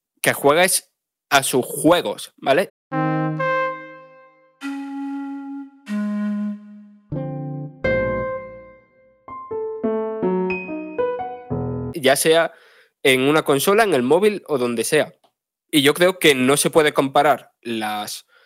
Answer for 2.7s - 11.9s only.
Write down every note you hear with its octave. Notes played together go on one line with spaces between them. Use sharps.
D#3 C4
C5
C#4
G#3
D3 F3 C4
A#1 G#2 B2 C5
C6
A4
A3
F#3
D#7
D#4
B4
F#5
E1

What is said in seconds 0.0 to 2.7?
que juegues a sus juegos, ¿vale?